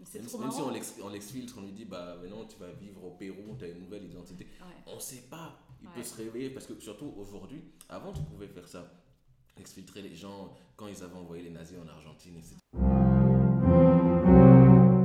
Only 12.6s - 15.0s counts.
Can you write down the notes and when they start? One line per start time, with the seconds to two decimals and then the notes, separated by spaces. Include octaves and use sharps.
12.77 C2 F3
13.62 E2 F3 C4
14.22 C2 C3 F#3 C4